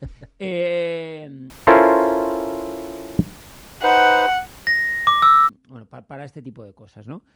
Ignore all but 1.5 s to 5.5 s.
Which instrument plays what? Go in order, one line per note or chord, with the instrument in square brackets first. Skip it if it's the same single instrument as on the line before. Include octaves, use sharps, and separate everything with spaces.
[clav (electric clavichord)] C#4 E4 F4 A4 A#4 C5
[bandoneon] D#4 B4 C5 [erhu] F#5
[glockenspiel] A#6
D6
E6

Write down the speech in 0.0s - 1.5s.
Eh,